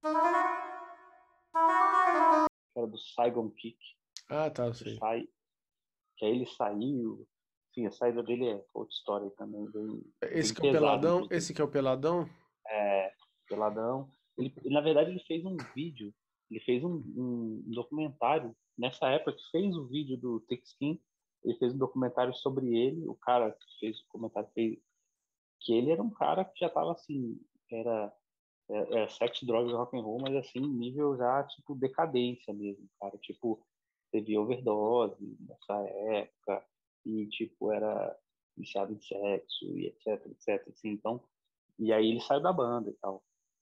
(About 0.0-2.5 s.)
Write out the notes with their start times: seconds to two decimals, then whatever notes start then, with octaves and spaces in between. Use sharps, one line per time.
0.04 D#4
0.14 E4
0.23 F4
0.33 F#4
1.55 E4
1.68 F#4
1.80 G4
1.93 F#4
2.06 F4
2.14 D#4
2.19 E4
2.31 D#4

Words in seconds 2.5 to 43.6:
que era do Saigon Kick. Ah, tá, eu sei. Sai, que aí ele saiu. Enfim, a saída dele é outra história também. Bem, esse bem que é o peladão? Esse que é o peladão? É, peladão. Ele, na verdade, ele fez um vídeo ele fez um, um, documentário nessa época que fez o vídeo do Thick Skin. Ele fez um documentário sobre ele. O cara que fez o comentário fez que ele era um cara que já estava assim, era, era, era sexo, drogas, rock and roll, mas assim nível já tipo decadência mesmo, cara. Tipo teve overdose nessa época e tipo era viciado em sexo e etc, etc. Assim, então e aí ele saiu da banda e tal.